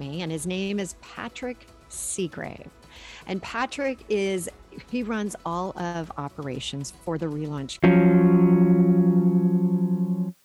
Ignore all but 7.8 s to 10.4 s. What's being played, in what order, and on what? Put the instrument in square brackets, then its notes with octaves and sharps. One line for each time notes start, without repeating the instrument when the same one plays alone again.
[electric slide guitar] F3 F#3 C#4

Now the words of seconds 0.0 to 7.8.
me. And his name is Patrick Segraves. And Patrick is, he runs all of operations for the Relaunch